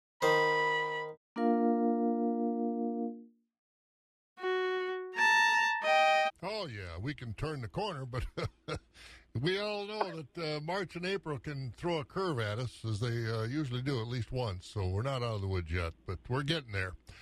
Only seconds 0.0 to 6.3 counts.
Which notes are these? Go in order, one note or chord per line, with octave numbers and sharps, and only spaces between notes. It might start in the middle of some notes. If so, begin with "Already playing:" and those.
D#3 C5 B5
A#3 D4 F4 A#4 F5
F#4
A5 A#5
D#5 G5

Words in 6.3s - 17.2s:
Oh yeah, we can turn the corner, but we all know that uh, March and April can throw a curve at us, as they uh, usually do at least once. So we're not out of the woods yet, but we're getting there.